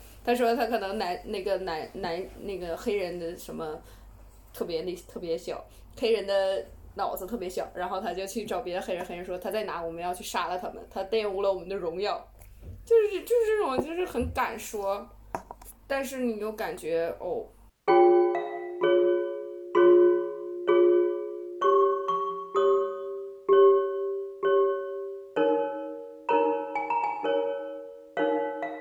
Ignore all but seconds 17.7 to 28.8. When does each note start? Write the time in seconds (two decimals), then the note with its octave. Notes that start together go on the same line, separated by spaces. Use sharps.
17.88 F4 G#4 C#5 G5
18.35 F5
18.81 F4 G#4 C#5
19.75 F4 G#4 C#5 C6
20.68 F4 G#4 C#5
21.61 G4 C#5 C#6
22.08 C#6
22.55 G4 C#5 D#6
23.49 G4 C#5
24.43 G4 C#5
25.36 D#4 A#4 C#5
26.29 D#4 A#4 C#5 A#5
26.75 G#5
26.90 A#5
27.04 G#5
27.23 D#4 A#4 C#5
28.17 D#4 A#4 C#5 F5
28.63 F5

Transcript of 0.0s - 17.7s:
她说她可能男那个男男那个黑人的什么特别那特别小，黑人的脑子特别小，然后他就去找别的黑人，黑人说他在哪，我们要去杀了他们，他玷污了我们的荣耀，就是就是这种就是很敢说，但是你又感觉哦，